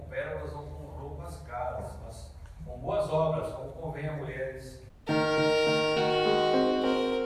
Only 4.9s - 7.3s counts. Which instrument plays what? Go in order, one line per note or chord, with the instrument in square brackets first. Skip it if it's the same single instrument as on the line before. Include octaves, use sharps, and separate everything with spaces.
[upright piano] D#3 [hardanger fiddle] A#4
[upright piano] D#3
D#3
[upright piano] D#3 [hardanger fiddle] F#4
[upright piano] G#3
C4
[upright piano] C4 [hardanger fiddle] A#4